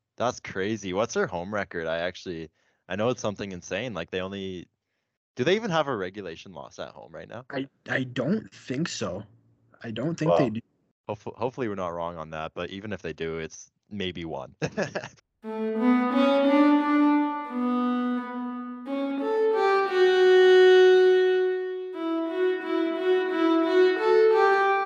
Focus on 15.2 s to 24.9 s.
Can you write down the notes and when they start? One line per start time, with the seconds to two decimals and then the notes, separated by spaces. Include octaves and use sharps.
15.44 A3
15.78 B3
16.13 C#4
16.47 D4
16.81 D4
17.50 B3
18.86 C#4
19.20 A4
19.54 G4
19.89 F#4
21.94 E4
22.29 F#4
22.63 E4
22.97 F#4
23.31 E4
23.65 F#4
23.99 A4
24.34 G4